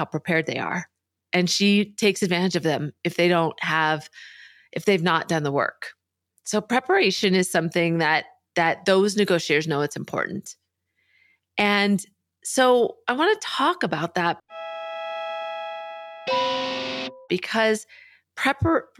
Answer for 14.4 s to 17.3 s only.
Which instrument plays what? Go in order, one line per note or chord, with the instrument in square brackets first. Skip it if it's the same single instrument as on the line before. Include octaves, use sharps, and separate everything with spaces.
[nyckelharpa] E5 G#5
[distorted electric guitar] C3 F#4 [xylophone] C5 B5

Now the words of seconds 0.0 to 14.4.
prepared they are. And she takes advantage of them if they don't have, if they've not done the work. So preparation is something that that those negotiators know it's important. And so I want to talk about that